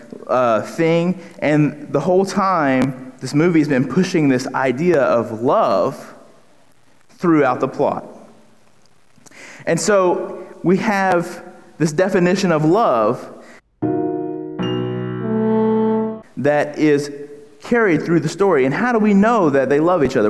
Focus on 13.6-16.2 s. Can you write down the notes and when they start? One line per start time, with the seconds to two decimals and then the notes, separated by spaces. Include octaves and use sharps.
13.82 D#3 F4 F#4
14.59 B1 B2 F7
15.22 A3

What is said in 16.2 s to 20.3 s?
that is carried through the story. And how do we know that they love each other?